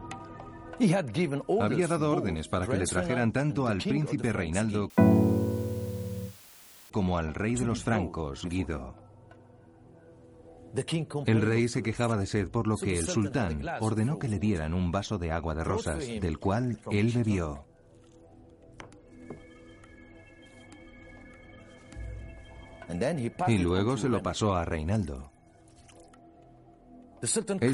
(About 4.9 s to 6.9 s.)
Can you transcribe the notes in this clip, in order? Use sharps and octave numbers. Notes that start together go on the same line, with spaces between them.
F#2 A2 F#3 B4